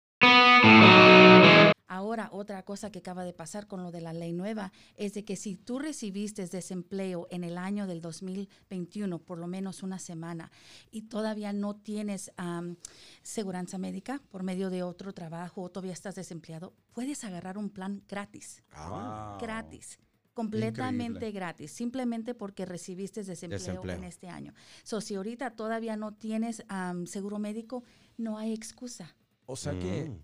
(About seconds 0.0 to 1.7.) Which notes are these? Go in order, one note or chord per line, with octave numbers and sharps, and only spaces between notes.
B3
A2
F#3 D#4
E3 G#3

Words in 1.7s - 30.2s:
Ahora, otra cosa que acaba de pasar con lo de la ley nueva es de que si tú recibiste desempleo en el año del 2021, por lo menos una semana, y todavía no tienes am, seguranza médica por medio de otro trabajo o todavía estás desempleado, puedes agarrar un plan gratis. Wow. Gratis. Completamente Increíble. gratis, simplemente porque recibiste desempleo, Desempleo. en este año. So, si ahorita todavía no tienes am, seguro médico, no hay excusa. O sea que,